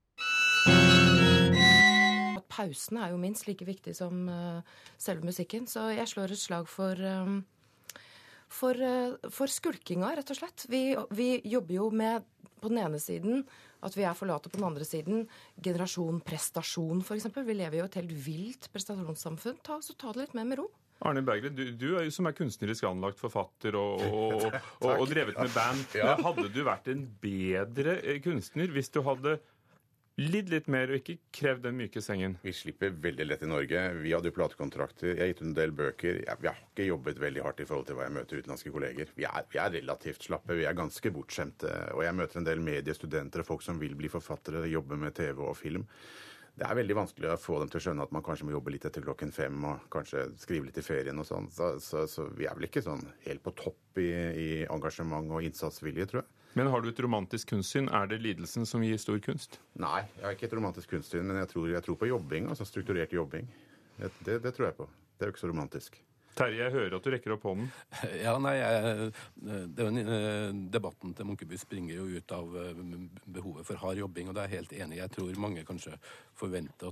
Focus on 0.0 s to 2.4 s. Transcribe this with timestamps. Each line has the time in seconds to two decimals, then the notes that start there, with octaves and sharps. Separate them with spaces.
0.24 E6 F#6
0.66 F#2 C3 F3 C#5 G6
1.16 F2 A#4 G#6
1.55 G#3 F#4 C6 B6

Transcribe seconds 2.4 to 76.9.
at pausene er jo minst like viktig som uh, selve musikken. Så jeg slår et slag for um, for, uh, for, skulkinga, rett og slett. Vi, vi, jobber jo med på den ene siden at vi er for late, på den andre siden generasjon prestasjon, f.eks. Vi lever jo i et helt vilt prestasjonssamfunn. Ta, så ta det litt mer med ro. Arne Bergre, du, du, er jo som er kunstnerisk anlagt forfatter og, og, og, og drevet med band. Ja. Hadde du vært en bedre eh, kunstner hvis du hadde lidd litt mer og ikke krevd den myke sengen? Vi slipper veldig lett i Norge. Vi hadde jo platekontrakter. Jeg har gitt ut en del bøker. Jeg, vi har ikke jobbet veldig hardt i forhold til hva jeg møter utenlandske kolleger. Vi er, vi er relativt slappe. Vi er ganske bortskjemte. Og jeg møter en del mediestudenter og folk som vil bli forfattere, jobbe med TV og film det er veldig vanskelig å få dem til å skjønne at man kanskje må jobbe litt etter klokken fem og kanskje skrive litt i ferien og sånn. Så, så, så, vi er vel ikke sånn helt på topp i, i engasjement og innsatsvilje, tror jeg. Men har du et romantisk kunstsyn? Er det lidelsen som gir stor kunst? Nei, jeg har ikke et romantisk kunstsyn, men jeg tror, jeg tror på jobbing. Altså strukturert jobbing. Det, det, det tror jeg på. Det er jo ikke så romantisk. Terje, jeg hører at du rekker opp hånden. Ja, nei, jeg, det, eh, Debatten til Munkeby springer jo ut av eh, behovet for hard jobbing, og det er jeg helt enig i. Jeg tror mange kanskje forventer